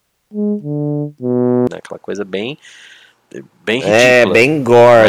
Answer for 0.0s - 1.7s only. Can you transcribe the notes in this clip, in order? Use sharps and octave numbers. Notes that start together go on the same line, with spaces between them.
G#3
D3
B2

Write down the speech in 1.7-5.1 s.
né? Aquela coisa bem, bem ridícula. É, bem gore.